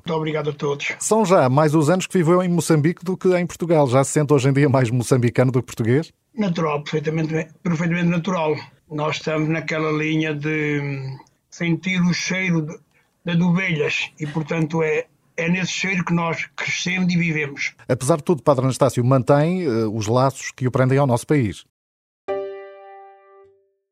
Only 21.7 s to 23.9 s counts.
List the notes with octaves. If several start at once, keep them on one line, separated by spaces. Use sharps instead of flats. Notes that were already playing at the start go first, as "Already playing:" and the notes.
G4 D5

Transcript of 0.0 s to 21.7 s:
Muito obrigado a todos. São já mais os anos que viveu em Moçambique do que em Portugal. Já se sente hoje em dia mais moçambicano do que português? Natural, perfeitamente, perfeitamente natural. Nós estamos naquela linha de sentir o cheiro de, de ovelhas e, portanto, é, é nesse cheiro que nós crescemos e vivemos. Apesar de tudo, Padre Anastácio mantém uh, os laços que o prendem ao nosso país.